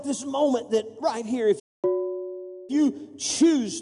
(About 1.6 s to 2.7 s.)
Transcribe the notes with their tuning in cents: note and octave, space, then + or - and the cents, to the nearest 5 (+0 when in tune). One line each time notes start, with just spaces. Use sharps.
F#4 -25 C#5 +45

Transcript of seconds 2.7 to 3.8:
you choose